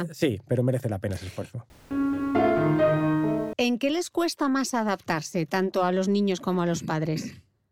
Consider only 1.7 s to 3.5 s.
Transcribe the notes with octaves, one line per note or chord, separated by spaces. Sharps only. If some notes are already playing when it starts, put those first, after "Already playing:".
C#4
C#4
A3 F4 F5
D#3
D#3 D#4 D#5
D#3
A3